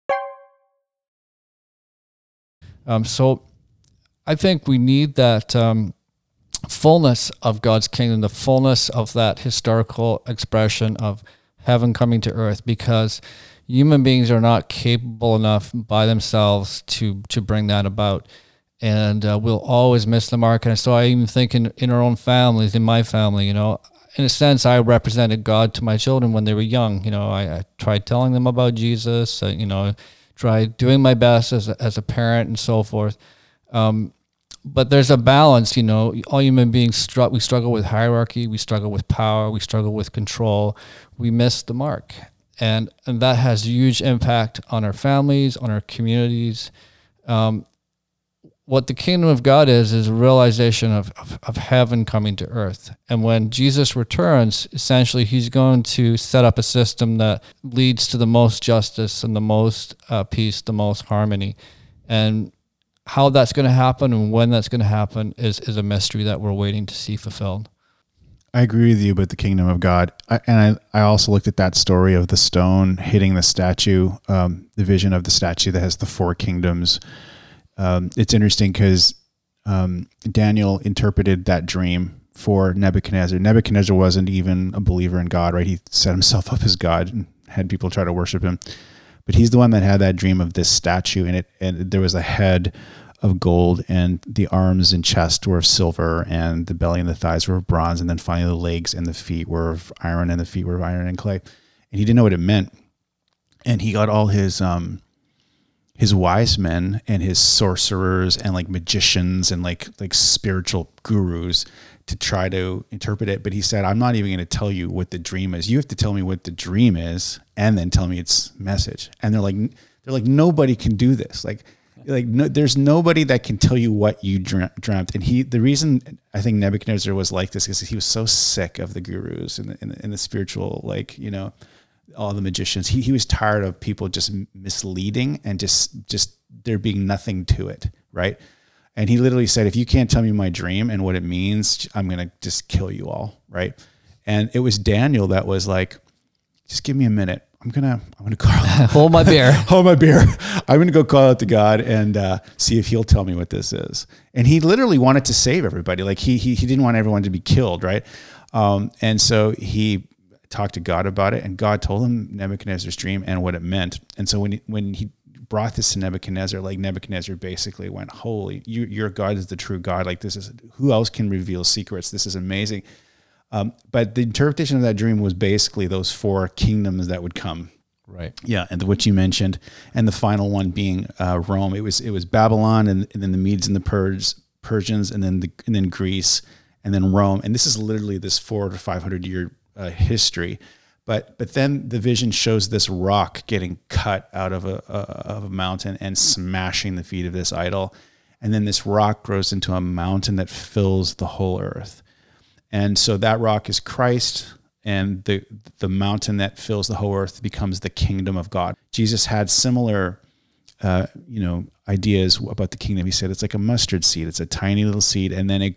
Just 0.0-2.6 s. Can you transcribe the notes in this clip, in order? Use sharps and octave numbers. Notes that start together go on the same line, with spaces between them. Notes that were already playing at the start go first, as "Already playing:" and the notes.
C#5 G5 C6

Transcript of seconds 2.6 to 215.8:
Um, so, I think we need that um, fullness of God's kingdom, the fullness of that historical expression of heaven coming to earth, because human beings are not capable enough by themselves to to bring that about and uh, we'll always miss the mark. And so I even think in, in our own families, in my family, you know, in a sense, I represented God to my children when they were young. You know, I, I tried telling them about Jesus, uh, you know, tried doing my best as a, as a parent and so forth. Um, but there's a balance, you know, all human beings, str- we struggle with hierarchy, we struggle with power, we struggle with control, we miss the mark. And, and that has huge impact on our families, on our communities. Um, what the kingdom of God is is a realization of, of, of, heaven coming to earth. And when Jesus returns, essentially he's going to set up a system that leads to the most justice and the most uh, peace, the most harmony. And how that's going to happen and when that's going to happen is, is a mystery that we're waiting to see fulfilled. I agree with you about the kingdom of God. I, and I, I also looked at that story of the stone hitting the statue, um, the vision of the statue that has the four kingdoms um, it's interesting because um, Daniel interpreted that dream for Nebuchadnezzar. Nebuchadnezzar wasn't even a believer in God, right? He set himself up as God and had people try to worship him. But he's the one that had that dream of this statue, and it and there was a head of gold, and the arms and chest were of silver, and the belly and the thighs were of bronze, and then finally the legs and the feet were of iron, and the feet were of iron and clay. And he didn't know what it meant, and he got all his um, his wise men and his sorcerers and like magicians and like like spiritual gurus to try to interpret it. But he said i'm not even going to tell you what the dream is. You have to tell me what the dream is and then tell me its message. And they're like they're like nobody can do this. Like like no, there's nobody that can tell you what you dreamt. And he, the reason I think Nebuchadnezzar was like this is he was so sick of the gurus and the, and the, and the spiritual, like you know, all the magicians. He he was tired of people just misleading and just just there being nothing to it, right? And he literally said, if you can't tell me my dream and what it means, I'm gonna just kill you all, right? And it was Daniel that was like, just give me a minute. I'm gonna I'm gonna call hold my beer. hold my beer. I'm gonna go call out to God and uh, see if He'll tell me what this is. And he literally wanted to save everybody. Like he he he didn't want everyone to be killed, right? Um, and so he talked to God about it, and God told him Nebuchadnezzar's dream and what it meant. And so when he, when he brought this to Nebuchadnezzar, like Nebuchadnezzar basically went, "Holy, you, your God is the true God. Like this is who else can reveal secrets? This is amazing." Um, but the interpretation of that dream was basically those four kingdoms that would come. Right. Yeah, and which you mentioned, and the final one being uh, Rome. It was it was Babylon, and, and then the Medes and the Pers, Persians, and then the and then Greece, and then Rome. And this is literally this four to five hundred year uh, history. But but then the vision shows this rock getting cut out of a, a of a mountain and smashing the feet of this idol, and then this rock grows into a mountain that fills the whole earth. And so that rock is Christ, and the the mountain that fills the whole earth becomes the kingdom of God. Jesus had similar, uh, you know, ideas about the kingdom. He said it's like a mustard seed; it's a tiny little seed, and then it